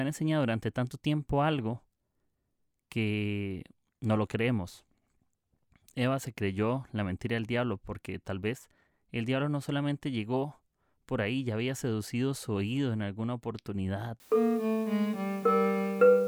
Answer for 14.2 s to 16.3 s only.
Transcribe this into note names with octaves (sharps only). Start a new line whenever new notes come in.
A#3 A4
A3
G#3
G3
G3 A#4
B4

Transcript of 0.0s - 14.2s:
han enseñado durante tanto tiempo algo que no lo creemos. Eva se creyó la mentira del diablo porque tal vez el diablo no solamente llegó por ahí, ya había seducido su oído en alguna oportunidad,